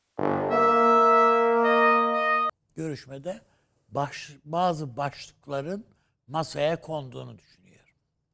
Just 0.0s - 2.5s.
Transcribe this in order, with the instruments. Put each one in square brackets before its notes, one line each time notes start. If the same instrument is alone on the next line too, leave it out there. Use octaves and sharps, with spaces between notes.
[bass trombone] G1
[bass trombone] A#3 [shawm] E5
[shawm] D#5
D#5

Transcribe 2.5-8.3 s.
görüşmede baş, bazı başlıkların masaya konduğunu düşünüyorum.